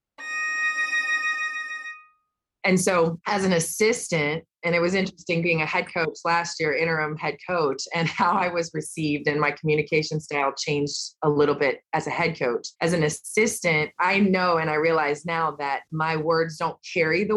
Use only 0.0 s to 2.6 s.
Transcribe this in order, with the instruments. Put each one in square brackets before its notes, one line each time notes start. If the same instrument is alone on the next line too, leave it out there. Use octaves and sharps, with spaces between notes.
[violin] D#6 A#6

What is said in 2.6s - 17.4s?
And so, as an assistant, and it was interesting being a head coach last year, interim head coach, and how I was received and my communication style changed a little bit as a head coach. As an assistant, I know and I realize now that my words don't carry the